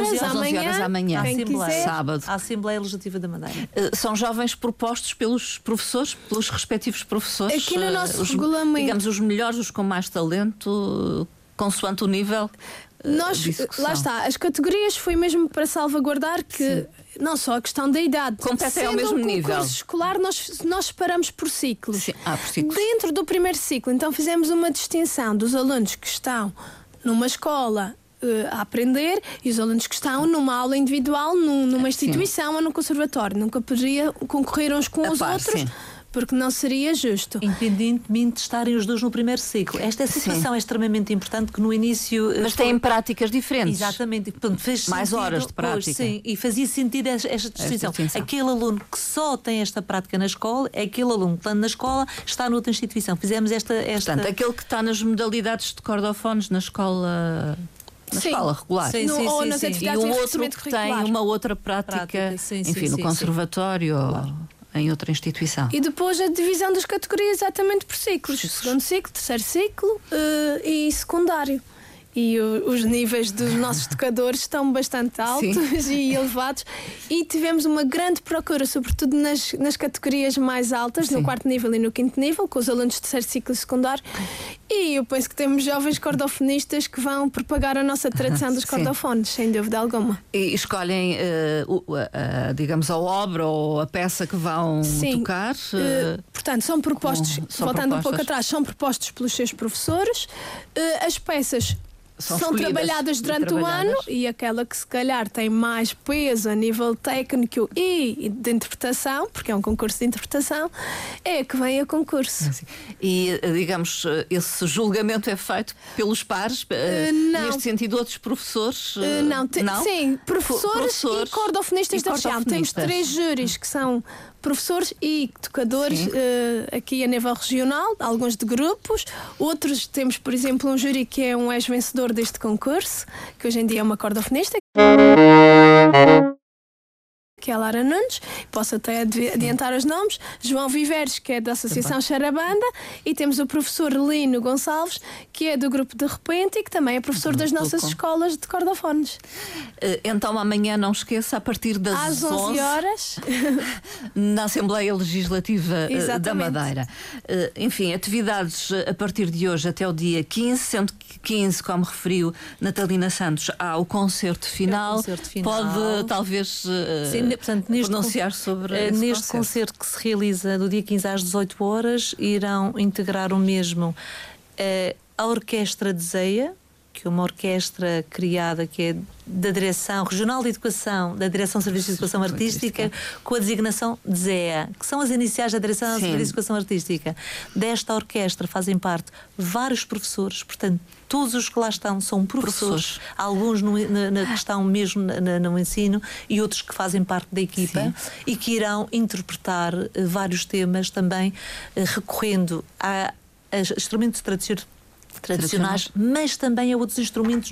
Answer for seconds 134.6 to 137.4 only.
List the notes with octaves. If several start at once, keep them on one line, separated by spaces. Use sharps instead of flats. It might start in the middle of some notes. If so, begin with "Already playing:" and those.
G#3 C#4
G#3
D#3 D#4
D#4
C#3 C#4
D#3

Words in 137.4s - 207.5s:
que é a Lara Nunes, posso até adiantar os nomes, João Viveres, que é da Associação Charabanda, e temos o professor Lino Gonçalves, que é do grupo de repente e que também é professor das nossas escolas de cordofones. Uh, então amanhã não esqueça, a partir das Às 11, 11 horas, na Assembleia Legislativa uh, da Madeira. Eh, enfim, atividades a partir de hoje até o dia 15, sendo que 15, como referiu Natalina Santos, há o concerto final. É o concerto final. Pode talvez eh, Sim, portanto, neste pronunciar sobre uh, Neste concerto. concerto que se realiza do dia 15 às 18 horas, irão integrar o mesmo a Orquestra de Zeia, que é uma orquestra criada que é da Direção Regional de Educação, da Direção de Serviços de Educação Artística, com a designação de ZEA, que são as iniciais da Direção de Serviços de Educação Artística. Desta orquestra fazem parte vários professores, portanto, todos os que lá estão são professores, professores. alguns no, na, na, que estão mesmo na, no ensino e outros que fazem parte da equipa Sim. e que irão interpretar uh, vários temas também uh, recorrendo a, a instrumentos tradicionais tradicionais, mas também a outros instrumentos